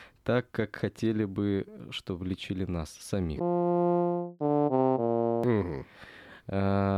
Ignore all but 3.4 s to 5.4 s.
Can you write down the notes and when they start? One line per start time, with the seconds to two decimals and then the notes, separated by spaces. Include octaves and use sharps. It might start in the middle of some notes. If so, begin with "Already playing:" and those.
Already playing: F3
4.41 D3
4.70 C3
4.98 A#2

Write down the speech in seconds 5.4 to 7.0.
Угу.